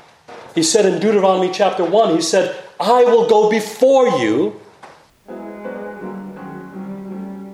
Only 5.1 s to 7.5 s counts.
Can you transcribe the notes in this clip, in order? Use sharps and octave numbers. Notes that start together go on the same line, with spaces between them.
F#3 G#3 B3 E4 G#4
F#3 B3 D4 F#4 B4
D3 F#3 G3 A#3
D#3 F#3 G#3 C#4 F#4
C3 D#3 F#3 G3
F#3 G3 A3 C#4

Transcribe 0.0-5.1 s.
He said in Deuteronomy chapter 1, He said, I will go before you